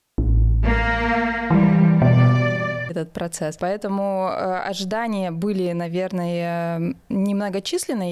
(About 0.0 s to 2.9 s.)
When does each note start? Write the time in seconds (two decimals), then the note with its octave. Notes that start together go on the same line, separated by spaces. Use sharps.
0.18 A1
0.65 A#3
1.51 E3 G3
2.02 B2 D5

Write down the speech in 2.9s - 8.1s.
этот процесс. Поэтому э, ожидания были, наверное, немногочисленные.